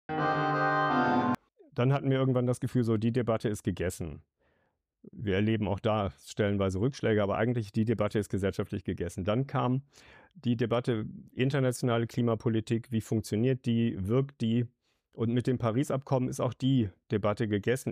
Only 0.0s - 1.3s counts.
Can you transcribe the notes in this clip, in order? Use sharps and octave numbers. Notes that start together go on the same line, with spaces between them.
D#3
D3 G4 C5 D#5
G4 C5 D#5
C3 B3 D4 F4 C5 F5
B2
G#2
B2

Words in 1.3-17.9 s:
Dann hatten wir irgendwann das Gefühl, so die Debatte ist gegessen. Wir erleben auch da stellenweise Rückschläge, aber eigentlich die Debatte ist gesellschaftlich gegessen. Dann kam die Debatte internationale Klimapolitik, wie funktioniert die, wirkt die, und mit dem Paris-Abkommen ist auch die Debatte gegessen.